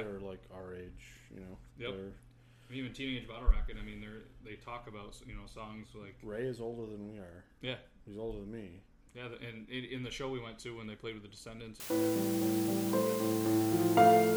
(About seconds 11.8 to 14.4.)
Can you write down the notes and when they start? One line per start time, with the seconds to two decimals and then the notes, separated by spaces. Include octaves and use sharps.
11.90 A2 B4
12.16 G3
12.41 A2
12.68 G3
12.93 A3 C5
13.20 A2
13.46 A2
13.72 F3
13.97 A3 F5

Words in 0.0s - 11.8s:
They're like our age, you know. Yep. They're, Even Teenage Bottle Rocket, I mean, they they talk about you know songs like Ray is older than we are. yeah, He's older than me. Yeah, and in, in the show we went to when they played with the Descendents